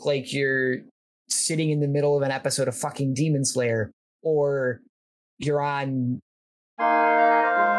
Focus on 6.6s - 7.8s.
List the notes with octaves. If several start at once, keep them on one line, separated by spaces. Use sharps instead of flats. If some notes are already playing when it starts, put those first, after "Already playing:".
A#3 D#4 G#5 C6
F5 A#5
D#5 G#5
C5 F5
G#3 F4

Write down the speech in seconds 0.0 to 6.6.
like you're sitting in the middle of an episode of fucking Demon Slayer or you're on